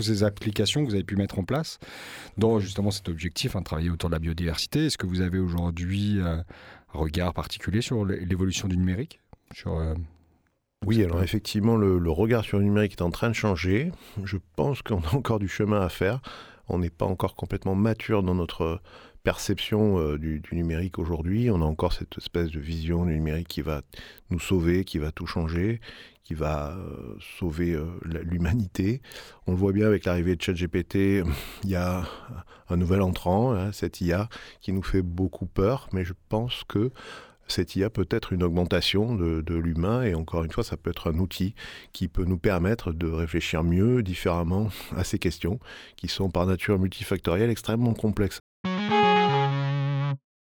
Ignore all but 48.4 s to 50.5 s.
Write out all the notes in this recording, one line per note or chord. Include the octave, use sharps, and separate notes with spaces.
F#3
G#3
A3 G#4
F#3
F#3
C#3